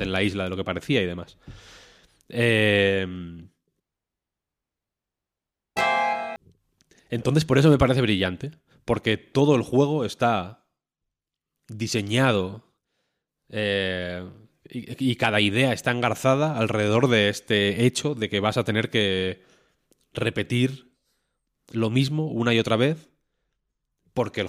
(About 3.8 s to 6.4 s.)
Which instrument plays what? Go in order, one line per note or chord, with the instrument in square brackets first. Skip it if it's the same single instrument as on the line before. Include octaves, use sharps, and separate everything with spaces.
[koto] A#3 C5 E5 [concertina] G5 G#5